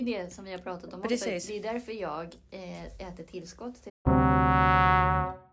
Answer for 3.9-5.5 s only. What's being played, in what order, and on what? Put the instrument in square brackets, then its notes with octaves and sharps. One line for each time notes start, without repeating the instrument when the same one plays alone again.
[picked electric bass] D2 [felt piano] C3 G3 C4 [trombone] F#3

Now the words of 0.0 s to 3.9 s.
är det som vi har pratat om Precis. också. Det är därför jag eh, äter tillskott till